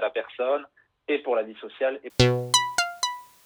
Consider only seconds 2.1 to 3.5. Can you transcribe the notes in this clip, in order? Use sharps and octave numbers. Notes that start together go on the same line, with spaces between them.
B2
B5
F5
B5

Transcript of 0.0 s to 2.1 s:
la personne et pour la vie sociale et